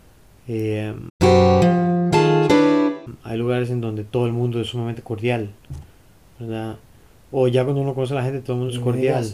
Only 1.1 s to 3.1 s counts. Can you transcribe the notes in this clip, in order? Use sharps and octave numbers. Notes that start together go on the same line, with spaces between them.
F#2 B2 C#4 F#4 G4 C5
F3
D#3 F4 G#4 A4 A5
D4 E4 G4 B4 C#5